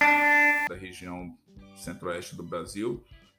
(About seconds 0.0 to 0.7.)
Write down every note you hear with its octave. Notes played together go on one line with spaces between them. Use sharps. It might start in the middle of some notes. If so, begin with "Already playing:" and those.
D4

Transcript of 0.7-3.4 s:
da região centro-oeste do Brasil,